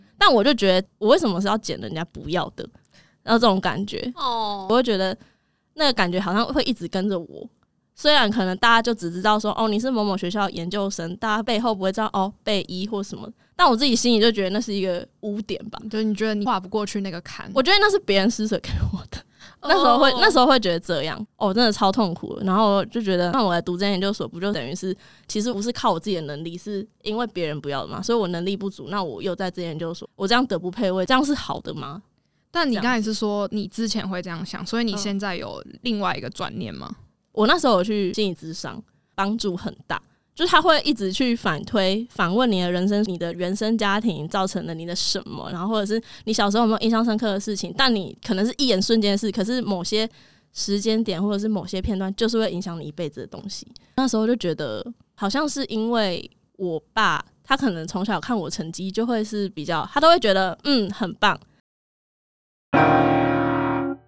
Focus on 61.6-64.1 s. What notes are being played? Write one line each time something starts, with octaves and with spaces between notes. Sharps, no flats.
D2 A#2 D#3 C#4 F4 G5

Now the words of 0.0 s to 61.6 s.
但我就觉得我为什么是要捡人家不要的，然后这种感觉。哦，我会觉得那个感觉好像会一直跟着我。虽然可能大家就只知道说哦，你是某某学校研究生，大家背后不会知道哦被一或什么，但我自己心里就觉得那是一个污点吧，就是你觉得你跨不过去那个坎，我觉得那是别人施舍给我的。那时候会，那时候会觉得这样，哦，真的超痛苦。然后就觉得，那我来读这研究所，不就 等于是，其实不是靠我自己的能力，是因为别人不要的嘛？所以我能力不足，那我又在这研究所，我这样德不配位，这样是好的吗？但你刚才是说你之前会这样想，所以你现在有另外一个转念吗？我那时候有去心理咨商，帮助很大。就是他会一直去反推、反问你的人生、你的原生家庭造成了你的什么，然后或者是你小时候有没有印象深刻的事情，但你可能是一眼瞬间的事，可是某些时间点或者是某些片段，就是会影响你一辈子的东西。那时候就觉得，好像是因为我爸，他可能从小看我成绩就会是比较，他都会觉得嗯很棒，